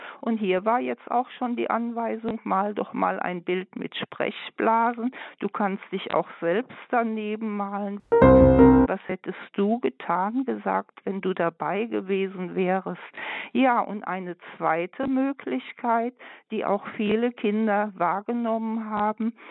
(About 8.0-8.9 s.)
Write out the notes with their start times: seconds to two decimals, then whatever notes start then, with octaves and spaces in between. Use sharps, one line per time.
8.12 A#4
8.21 C2 C5
8.40 C2
8.58 C3 A#4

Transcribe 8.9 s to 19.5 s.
Was hättest du getan, gesagt, wenn du dabei gewesen wärst? Ja, und eine zweite Möglichkeit, die auch viele Kinder wahrgenommen haben